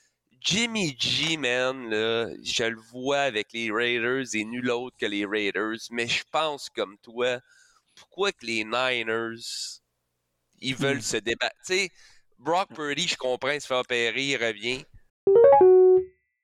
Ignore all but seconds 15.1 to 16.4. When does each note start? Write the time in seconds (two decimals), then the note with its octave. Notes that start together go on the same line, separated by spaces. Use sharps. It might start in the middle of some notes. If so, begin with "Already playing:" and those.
15.27 G4
15.36 A#4
15.44 C#5
15.52 G#5
15.61 F#4